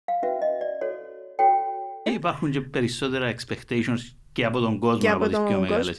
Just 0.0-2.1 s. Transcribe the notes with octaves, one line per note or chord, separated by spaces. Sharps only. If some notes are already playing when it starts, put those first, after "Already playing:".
F5
C#4 F#4 B4 E5
D#5
D5
F#4 A4 C#5
F#4 A4 C#5 G5